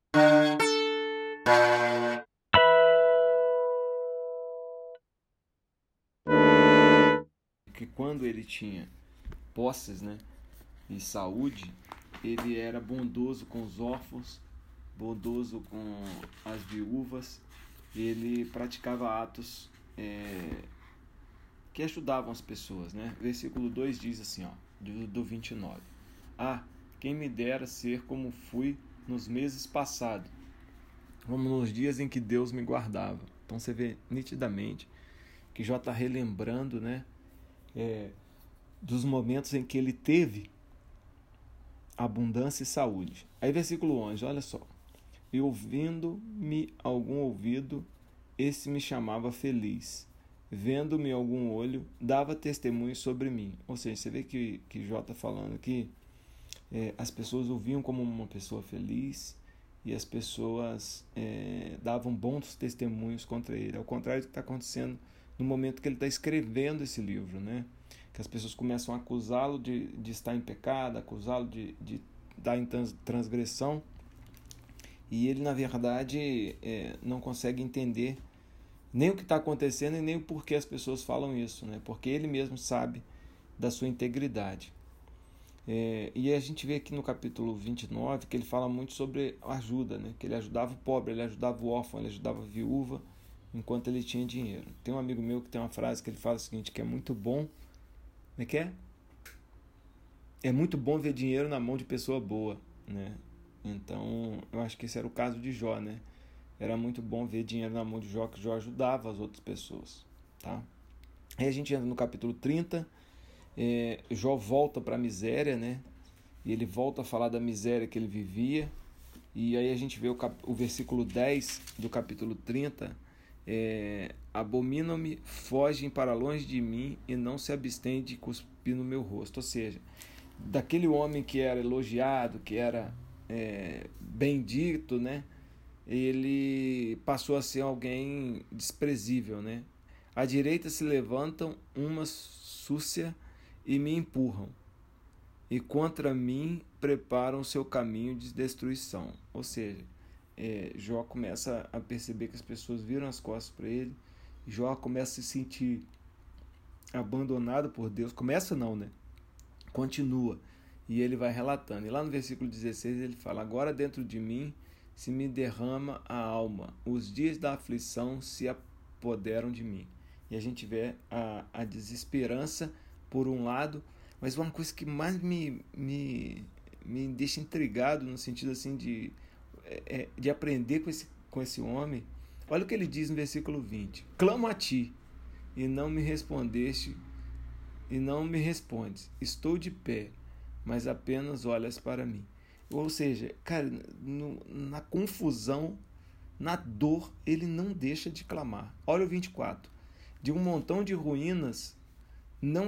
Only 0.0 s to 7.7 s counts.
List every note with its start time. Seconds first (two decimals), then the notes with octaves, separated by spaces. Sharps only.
0.14 D3
0.59 A4
1.46 A#2
2.54 B4 E5 B5 E6
6.27 D#2 A3 D4 A4 B4